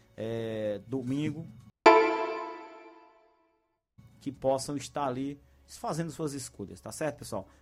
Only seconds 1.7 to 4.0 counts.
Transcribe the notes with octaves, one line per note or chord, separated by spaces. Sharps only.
E4 F4 A4 D7